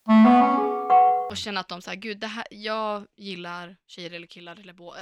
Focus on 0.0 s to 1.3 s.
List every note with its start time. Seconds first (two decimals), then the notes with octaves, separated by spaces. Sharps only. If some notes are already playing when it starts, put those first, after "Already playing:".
0.09 A3
0.25 B3 B4 F#5 C#6
0.41 C#4
0.57 G#4
0.90 B4 F#5 C#6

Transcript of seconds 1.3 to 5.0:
och känna att de säger gud, det här, jag gillar tjejer eller killar eller båda.